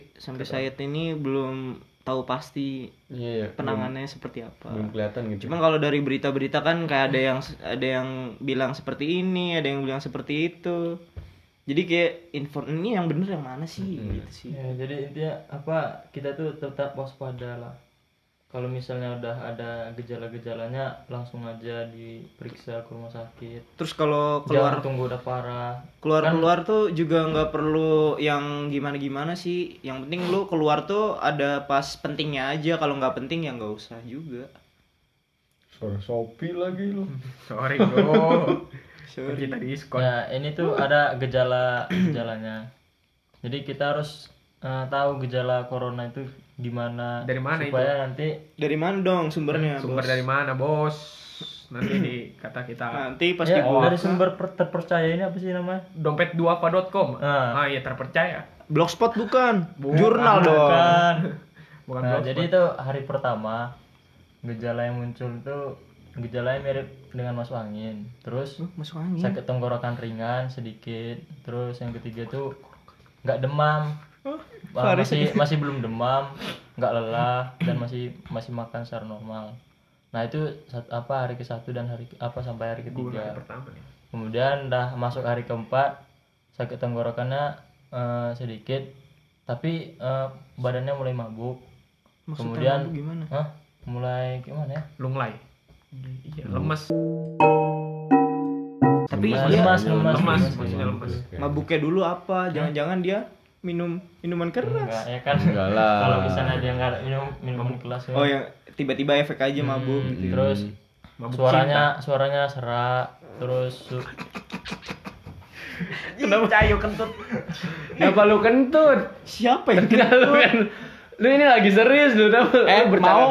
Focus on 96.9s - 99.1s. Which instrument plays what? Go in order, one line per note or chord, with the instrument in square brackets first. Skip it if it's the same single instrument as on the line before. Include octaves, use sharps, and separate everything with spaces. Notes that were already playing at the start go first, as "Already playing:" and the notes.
Already playing: [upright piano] E3 [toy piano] A#4 D5
[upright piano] D#3 [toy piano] A#4 D5 G5 A#5
[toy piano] C#4 F4 A#4
[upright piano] C#3 [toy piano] C#4 F4 A#4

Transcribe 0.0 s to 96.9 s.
sampai saat ini belum tahu pasti Iya ya. penanganannya seperti apa. belum kelihatan gitu. Cuma kalau dari berita-berita kan kayak ada yang ada yang bilang seperti ini, ada yang bilang seperti itu. Jadi kayak info ini yang bener yang mana sih Hmm. gitu sih. ya jadi intinya apa kita tuh tetap waspada lah kalau misalnya udah ada gejala-gejalanya langsung aja diperiksa ke rumah sakit Terus kalau keluar keluar tunggu udah parah keluar keluar tuh juga nggak perlu yang gimana gimana sih. Yang penting lu keluar tuh ada pas pentingnya aja. Kalau nggak penting ya nggak usah juga. Suara Shopee lagi lu. Sorry, bro. Sorry. Kita diskon. ya ini tuh ada gejala gejalanya jadi kita harus eh, tahu gejala corona itu gimana Dari mana supaya nanti Dari mana dong sumbernya? Sumber bos? dari mana, bos? Nanti di kata kita Nanti pas ya, dibuka dari sumber per- terpercaya ini apa sih namanya dompet2apa.com. Ah. Ah, iya terpercaya. blogspot bukan, Bukan. jurnal dong. kan Bukan nah blogspot. jadi itu hari pertama gejala yang muncul itu gejalanya mirip dengan masuk angin terus Uh, Masuk angin. sakit tenggorokan ringan sedikit terus yang ketiga tuh nggak demam Wah, masih masih belum demam nggak lelah dan masih masih makan secara normal nah itu apa hari ke satu dan hari apa sampai hari ketiga hari pertama nih. kemudian dah masuk hari keempat sakit tenggorokannya eh, sedikit tapi eh, badannya mulai mabuk Maksudnya kemudian mabuk gimana? Hah? mulai gimana ya Lunglai. Iya, lemes.